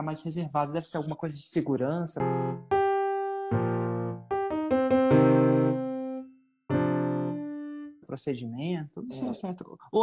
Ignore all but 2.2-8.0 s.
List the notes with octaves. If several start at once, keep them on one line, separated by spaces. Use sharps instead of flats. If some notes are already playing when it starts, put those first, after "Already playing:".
Already playing: C3 F3 G#4
G4
A#2 F3
G4
D#4
C4
C4
C3 D#3
C3 F3 D4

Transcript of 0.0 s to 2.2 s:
mais reservados. Deve ser alguma coisa de segurança,